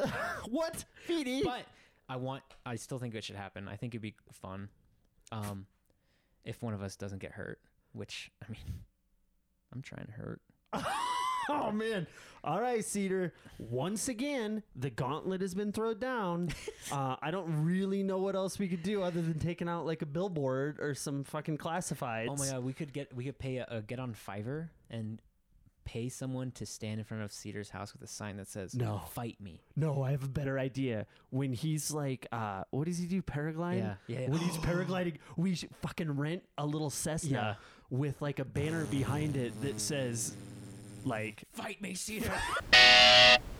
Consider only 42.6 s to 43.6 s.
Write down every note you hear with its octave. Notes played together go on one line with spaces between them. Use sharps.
D#5 F#5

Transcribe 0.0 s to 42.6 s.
What, Feedy? but I want. I still think it should happen. I think it'd be fun, um, if one of us doesn't get hurt. Which I mean, I'm trying to hurt. Oh man! All right, Cedar. Once again, the gauntlet has been thrown down. uh, I don't really know what else we could do other than taking out like a billboard or some fucking classifieds. Oh my god, we could get we could pay a, a get on Fiverr and pay someone to stand in front of Cedar's house with a sign that says No. fight me." No, I have a better idea. When he's like, uh, what does he do? Paragliding? Yeah, yeah, yeah. When he's paragliding, we should fucking rent a little Cessna Yeah. with like a banner behind it that says, like, Fight me, Cedar.